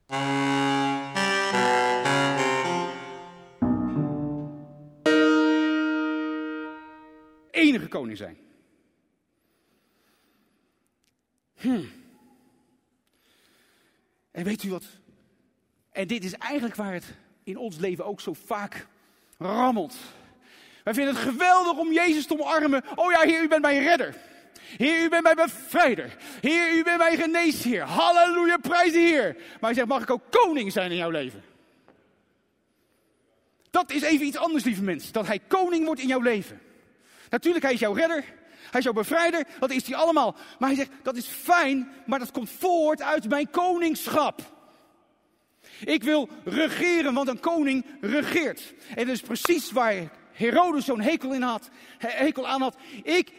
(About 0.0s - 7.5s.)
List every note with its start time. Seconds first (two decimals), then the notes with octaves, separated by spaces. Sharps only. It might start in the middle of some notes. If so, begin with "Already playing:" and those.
0.11 C#3
1.15 G3
1.53 B2
2.04 C#3
2.36 C3
2.64 F3
3.62 B1
3.96 D3
5.06 D#4 A#4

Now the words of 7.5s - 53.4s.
enige koning zijn. Hmm. En weet u wat? En dit is eigenlijk waar het in ons leven ook zo vaak rammelt. Wij vinden het geweldig om Jezus te omarmen. Oh ja, Heer, u bent mijn redder. Heer, u bent mijn bevrijder. Heer, u bent mijn geneesheer. Halleluja, prijs de Heer. Maar hij zegt, mag ik ook koning zijn in jouw leven? Dat is even iets anders, lieve mensen. Dat hij koning wordt in jouw leven. Natuurlijk, hij is jouw redder. Hij is jouw bevrijder. Dat is hij allemaal. Maar hij zegt, dat is fijn, maar dat komt voort uit mijn koningschap. Ik wil regeren, want een koning regeert. En dat is precies waar Herodes zo'n hekel, in had, hekel aan had. Ik